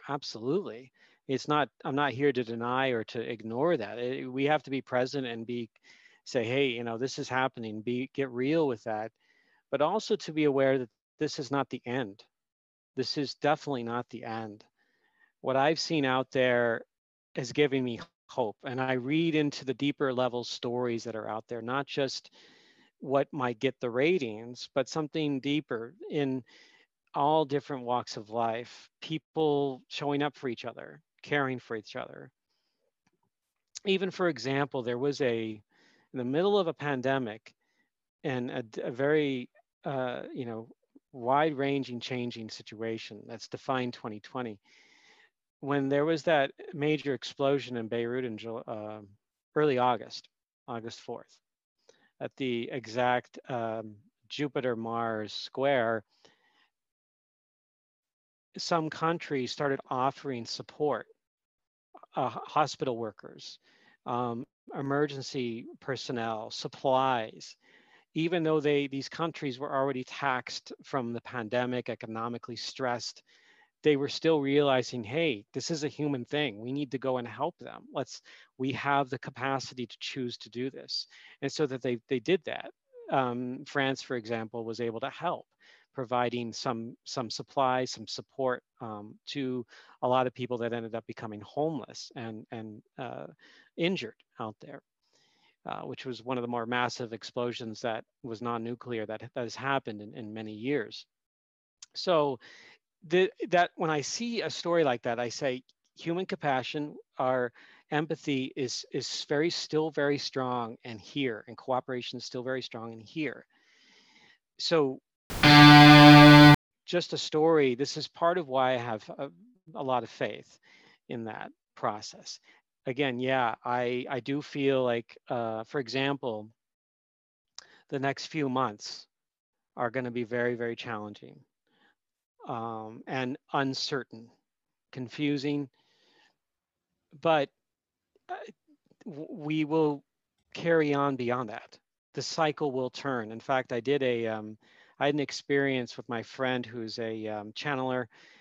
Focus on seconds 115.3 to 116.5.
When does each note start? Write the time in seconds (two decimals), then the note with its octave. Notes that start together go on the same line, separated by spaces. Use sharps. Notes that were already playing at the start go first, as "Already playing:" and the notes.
115.44 D3